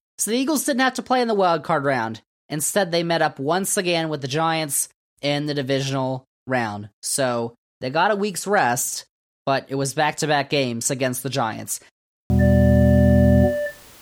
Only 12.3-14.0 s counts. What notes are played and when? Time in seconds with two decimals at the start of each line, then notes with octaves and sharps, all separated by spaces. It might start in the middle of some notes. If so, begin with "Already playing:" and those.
Already playing: E2 B2 G3 B3
12.40 D5